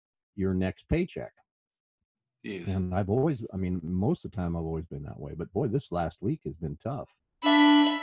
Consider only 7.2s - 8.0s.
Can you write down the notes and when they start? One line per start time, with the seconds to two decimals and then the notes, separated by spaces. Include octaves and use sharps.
7.43 D4 E5 B5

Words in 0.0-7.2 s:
your next paycheck. Yes. And I've always, I mean, most of the time I've always been that way. But boy, this last week has been tough.